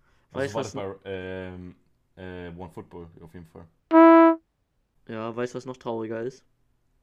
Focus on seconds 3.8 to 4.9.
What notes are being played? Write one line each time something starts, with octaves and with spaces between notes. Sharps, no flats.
E4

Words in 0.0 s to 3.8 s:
Also Weißt war was das bei ähm, äh, One Football auf jeden Fall.